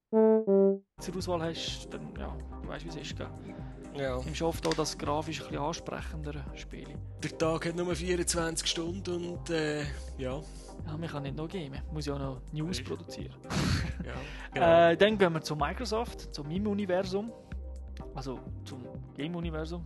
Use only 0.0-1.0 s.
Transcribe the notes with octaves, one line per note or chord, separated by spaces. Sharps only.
A3
G3